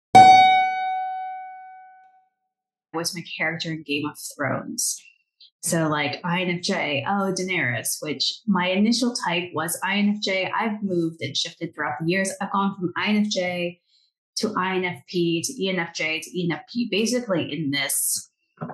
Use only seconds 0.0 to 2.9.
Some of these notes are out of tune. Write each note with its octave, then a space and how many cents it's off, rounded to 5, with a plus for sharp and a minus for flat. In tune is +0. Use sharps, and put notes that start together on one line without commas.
F#5 +25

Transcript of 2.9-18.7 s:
What's my character in Game of Thrones? So like INFJ, oh, Daenerys, which my initial type was INFJ. I've moved and shifted throughout the years. I've gone from INFJ to INFP to ENFJ to ENFP, basically in this